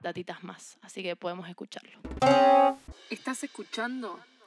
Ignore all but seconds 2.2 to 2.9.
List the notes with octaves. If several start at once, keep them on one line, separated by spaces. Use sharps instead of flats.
C4 C#4 G#4